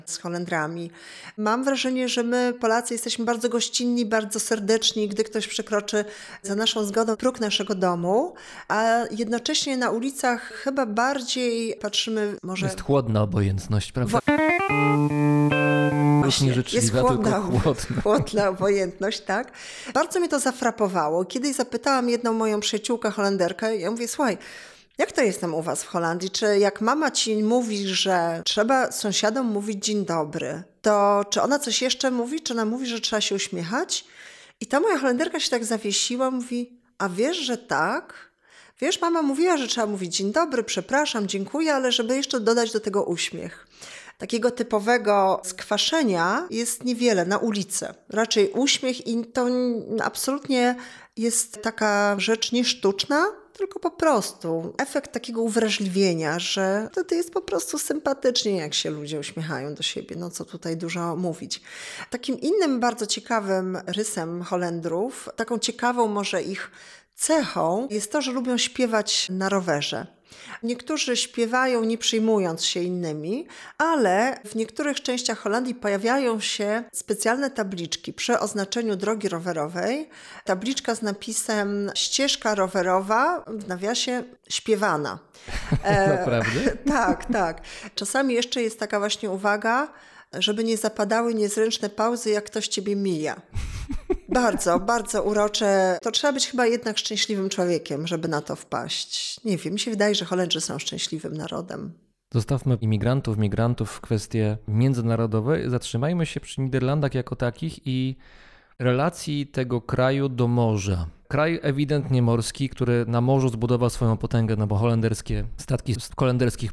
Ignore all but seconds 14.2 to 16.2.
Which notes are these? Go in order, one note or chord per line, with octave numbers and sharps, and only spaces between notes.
D4
D#4
F4
G4
D3 G#4
D3
D3 C5
D3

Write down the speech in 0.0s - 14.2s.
z Holendrami. Mam wrażenie, że my Polacy jesteśmy bardzo gościnni, bardzo serdeczni, gdy ktoś przekroczy za naszą zgodą próg naszego domu, a jednocześnie na ulicach chyba bardziej patrzymy może... Jest chłodna obojętność, prawda?